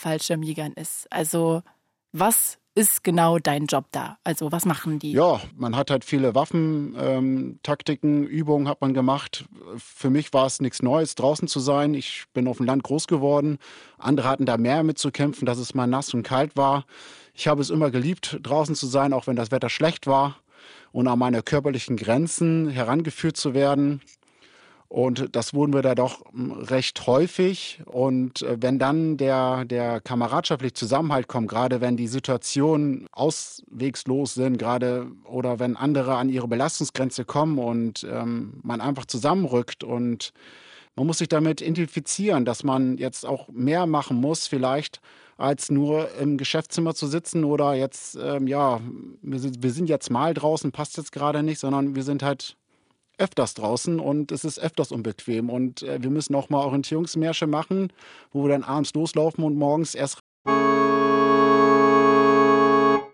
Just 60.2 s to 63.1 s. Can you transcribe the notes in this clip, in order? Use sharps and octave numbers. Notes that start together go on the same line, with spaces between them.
C#3 A3 G#4 C#6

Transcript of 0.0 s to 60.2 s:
Fallschirmjägern ist. Also was ist genau dein Job da? Also was machen die? Ja, man hat halt viele Waffen, ähm, Taktiken, Übungen hat man gemacht. Für mich war es nichts Neues, draußen zu sein. Ich bin auf dem Land groß geworden. Andere hatten da mehr mitzukämpfen, dass es mal nass und kalt war. Ich habe es immer geliebt, draußen zu sein, auch wenn das Wetter schlecht war und an meine körperlichen Grenzen herangeführt zu werden. Und das wurden wir da doch hm, recht häufig. Und äh, wenn dann der, der kameradschaftliche Zusammenhalt kommt, gerade wenn die Situationen auswegslos sind, gerade oder wenn andere an ihre Belastungsgrenze kommen und ähm, man einfach zusammenrückt und man muss sich damit identifizieren, dass man jetzt auch mehr machen muss, vielleicht als nur im Geschäftszimmer zu sitzen oder jetzt, ähm, ja, wir sind, wir sind jetzt mal draußen, passt jetzt gerade nicht, sondern wir sind halt öfters draußen und es ist öfters unbequem. Und äh, wir müssen auch mal Orientierungsmärsche machen, wo wir dann abends loslaufen und morgens erst